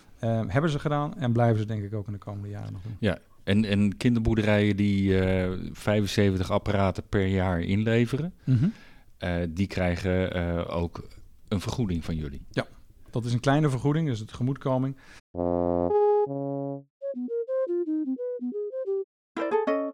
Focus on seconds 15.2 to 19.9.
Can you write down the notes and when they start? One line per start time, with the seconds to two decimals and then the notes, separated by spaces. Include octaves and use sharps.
15.35 F2
15.90 G#4
16.27 C#3
17.02 C#5
17.15 B3
17.29 A#4
17.47 C5
17.68 F4
17.86 D#4
18.05 C4
18.18 B4
18.40 B3
18.53 G#4
18.71 C5
18.86 G4
19.37 E4 A#4 C5 D5
19.51 G#4 A4
19.67 C#4 A4 D#5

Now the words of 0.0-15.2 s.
hebben ze gedaan en blijven ze denk ik ook in de komende jaren nog doen. Ja, en, en kinderboerderijen die 75 eh, apparaten per jaar inleveren, mhm. eh, die krijgen eh, ook een vergoeding van jullie. Ja, dat is een kleine vergoeding, dus het gemoedkoming.